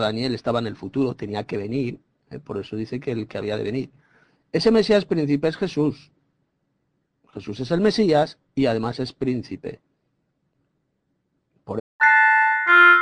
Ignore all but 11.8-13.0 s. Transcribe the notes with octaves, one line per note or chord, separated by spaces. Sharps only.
A5 F#6 A#6 C7
F4 E6 C7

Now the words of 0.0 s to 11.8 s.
Daniel estaba en el futuro, tenía que venir, ¿eh? por eso dice que el que había de venir. Ese Mesías príncipe es Jesús. Jesús es el Mesías y además es príncipe. Por